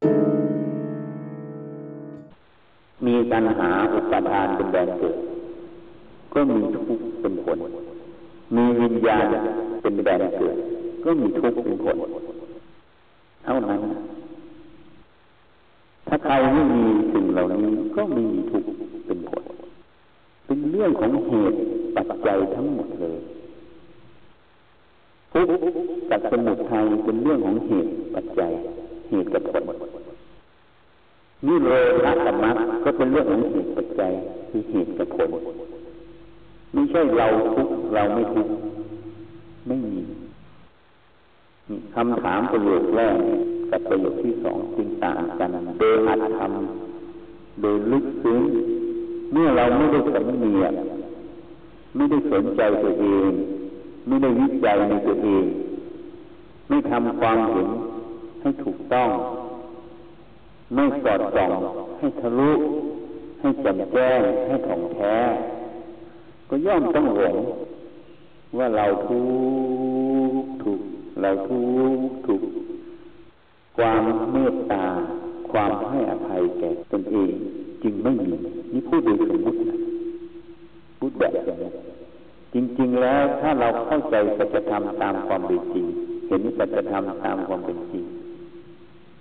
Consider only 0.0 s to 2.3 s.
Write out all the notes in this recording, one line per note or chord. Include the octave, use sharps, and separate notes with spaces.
D3 E3 G#3 A3 D#4 A4